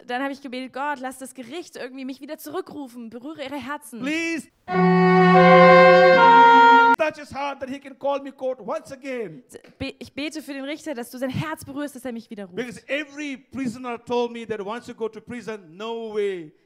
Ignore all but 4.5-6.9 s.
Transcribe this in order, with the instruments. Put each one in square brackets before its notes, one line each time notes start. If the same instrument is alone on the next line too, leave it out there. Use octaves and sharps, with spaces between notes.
[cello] F3 F#4
[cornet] C5
[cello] C4 [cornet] A#4